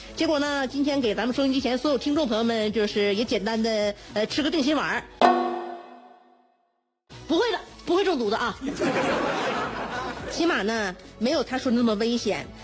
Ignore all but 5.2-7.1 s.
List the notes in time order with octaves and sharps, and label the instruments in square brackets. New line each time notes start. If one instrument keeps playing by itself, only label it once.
[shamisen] B3 F4 F#4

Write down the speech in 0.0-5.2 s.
结果呢，今天给咱们收音机前所有听众朋友们，就是也简单的呃吃个定心丸，